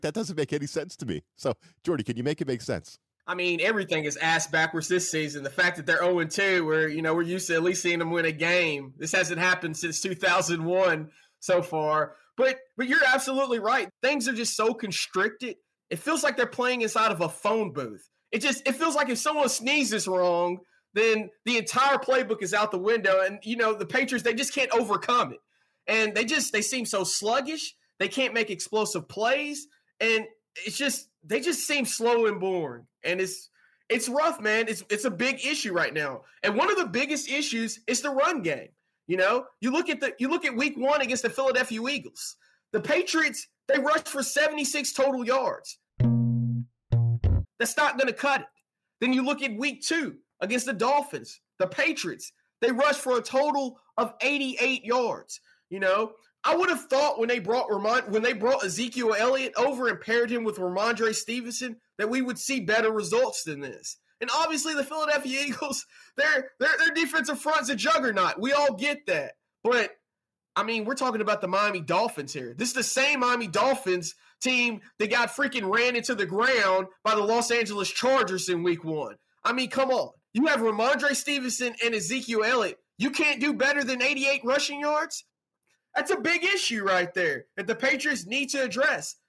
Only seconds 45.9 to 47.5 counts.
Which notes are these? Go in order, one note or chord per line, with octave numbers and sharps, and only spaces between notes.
B2 A#3
A#2
A1 F2